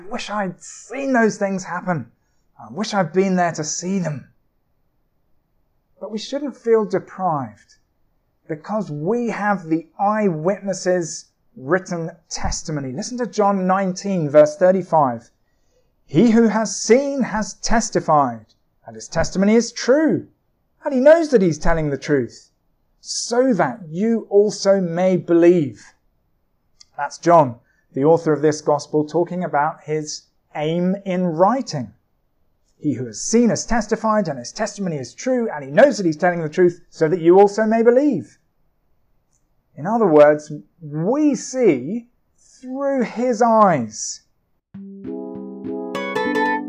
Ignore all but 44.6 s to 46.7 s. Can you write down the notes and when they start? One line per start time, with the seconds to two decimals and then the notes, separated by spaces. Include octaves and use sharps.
44.74 G3
45.04 C4 E4 G#4
45.35 G3
45.64 C4 E4 G#4
45.94 G3 B4 C#5
46.15 A4 B4
46.25 B3 D4
46.35 A4 B4
46.45 A4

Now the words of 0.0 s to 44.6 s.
wish I'd seen those things happen. I wish I'd been there to see them. But we shouldn't feel deprived because we have the eyewitnesses written testimony. Listen to John 19 verse 35. He who has seen has testified and his testimony is true and he knows that he's telling the truth so that you also may believe. That's John, the author of this gospel, talking about his aim in writing. He who has seen has testified, and his testimony is true, and he knows that he's telling the truth, so that you also may believe. In other words, we see through his eyes.